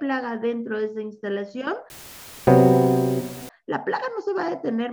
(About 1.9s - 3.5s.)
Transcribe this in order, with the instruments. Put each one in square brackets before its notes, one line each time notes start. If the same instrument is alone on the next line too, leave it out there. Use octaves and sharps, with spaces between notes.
[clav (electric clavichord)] C3 F#3 B3